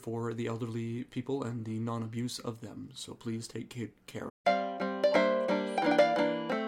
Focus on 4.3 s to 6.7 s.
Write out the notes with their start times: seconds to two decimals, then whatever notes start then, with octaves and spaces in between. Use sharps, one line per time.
4.46 G3 C4 D5 F5
4.80 G3 C4
5.04 D5
5.14 G3 A#3 D4 C5 E5
5.48 G3 A#3 D4
5.78 G5
5.82 E3 A#3 D4
5.91 G5
5.98 D5 F5
6.16 E3 A#3 D4
6.49 A3 C4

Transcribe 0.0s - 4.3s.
for the Elderly People and the non abuse of them, so please take care